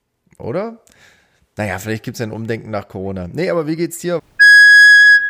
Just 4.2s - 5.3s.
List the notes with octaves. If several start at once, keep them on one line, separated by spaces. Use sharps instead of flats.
G#6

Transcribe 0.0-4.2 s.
Oder? Naja, vielleicht gibt's ja ein Umdenken nach Corona. Nee, aber wie geht's dir?